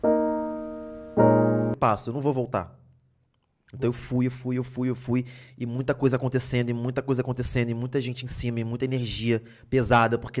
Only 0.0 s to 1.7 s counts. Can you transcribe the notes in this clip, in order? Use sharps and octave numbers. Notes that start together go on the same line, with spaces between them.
A#3 D#4 A#4 D#5
A#2 G#3 D#4 A#4 C#5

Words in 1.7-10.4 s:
passo. Eu não vou voltar. Então eu fui, eu fui, eu fui, eu fui. E muita coisa acontecendo, e muita coisa acontecendo, e muita gente em cima, e muita energia pesada, porque